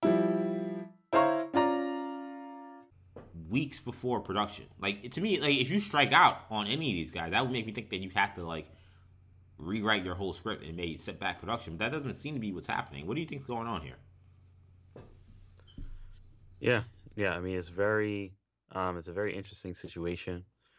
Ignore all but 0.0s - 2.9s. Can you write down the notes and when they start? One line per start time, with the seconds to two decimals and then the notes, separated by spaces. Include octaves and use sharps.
0.03 F3 G3 E4
1.13 E4 C5 C#5 F5 A#5 C#6
1.54 C#4 F4 D5 A#5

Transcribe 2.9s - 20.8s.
weeks before production? Like to me, like if you strike out on any of these guys, that would make me think that you have to like rewrite your whole script and maybe set back production. But that doesn't seem to be what's happening. What do you think's going on here? Yeah, yeah. I mean, it's very, um, it's a very interesting situation.